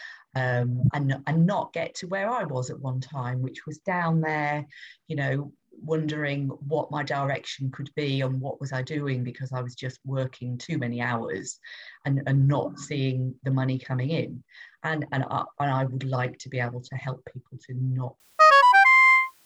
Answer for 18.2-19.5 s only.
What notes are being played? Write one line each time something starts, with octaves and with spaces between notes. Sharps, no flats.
D#5
C#5
B5
G5
C6